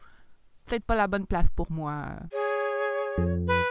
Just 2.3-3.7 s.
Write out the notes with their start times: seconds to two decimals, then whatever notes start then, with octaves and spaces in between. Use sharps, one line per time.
2.32 G#4 C#5
3.18 F2
3.48 B4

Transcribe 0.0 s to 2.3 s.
peut-être pas la bonne place pour moi.